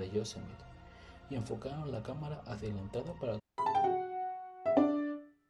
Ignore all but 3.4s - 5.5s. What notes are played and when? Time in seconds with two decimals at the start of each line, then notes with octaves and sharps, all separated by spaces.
3.58 B5
3.66 A5
3.75 G5
3.84 F#4 F#5
4.66 E5
4.77 D4 D5